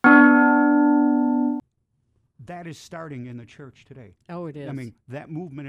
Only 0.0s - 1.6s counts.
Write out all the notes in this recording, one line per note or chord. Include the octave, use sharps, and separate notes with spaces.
B3 D4